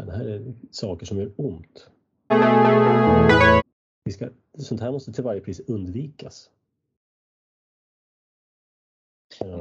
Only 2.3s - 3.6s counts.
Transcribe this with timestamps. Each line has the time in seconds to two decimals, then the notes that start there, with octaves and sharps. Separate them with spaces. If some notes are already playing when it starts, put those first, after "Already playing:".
Already playing: B2 A3 G#4
2.42 A3
2.65 A3
2.86 B2
3.07 E2
3.29 A2 B4
3.41 C#5